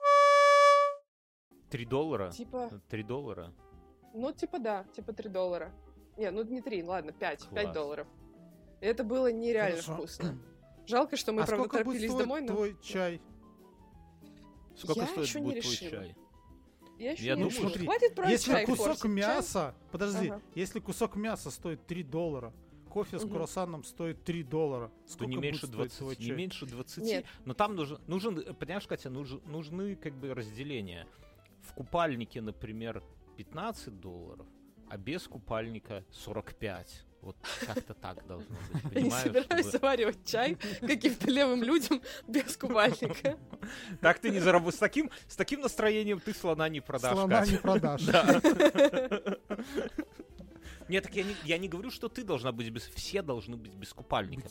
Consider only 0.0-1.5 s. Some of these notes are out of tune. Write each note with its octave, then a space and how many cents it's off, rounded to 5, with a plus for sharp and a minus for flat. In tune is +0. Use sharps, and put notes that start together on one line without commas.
D5 -45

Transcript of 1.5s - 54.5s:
Три доллара? Типа... Три доллара? Ну, типа да, типа три доллара. Не, ну не три, ладно, пять. Пять долларов. И это было нереально Хорошо. вкусно. Жалко, что мы, а правда, торопились домой, но... твой чай? Сколько я стоит будет твой чай? Я еще я не думаю, смотри, хватит про если чай кусок форсить, мяса, чай? подожди, ага. если кусок мяса стоит 3 доллара, кофе угу. с круассаном стоит 3 доллара. Сколько не меньше 20, не меньше 20. Нет. Но там нужен, нужен, понимаешь, Катя, нужен, нужны как бы разделения. В купальнике, например, 15 долларов, а без купальника 45. Вот как-то так должно быть. Понимаешь, не собираюсь чтобы... заваривать чай каким-то левым людям без купальника. Так ты не заработаешь. С таким, с таким настроением ты слона не продашь. Слона не продашь. Нет, так я не, я не говорю, что ты должна быть без... Все должны быть без купальника,